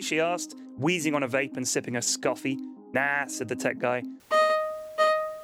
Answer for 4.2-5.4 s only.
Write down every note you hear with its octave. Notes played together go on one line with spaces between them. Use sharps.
D#5
D#5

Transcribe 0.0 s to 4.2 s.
she asked, wheezing on a vape and sipping a scoffy. Nah, said the tech guy.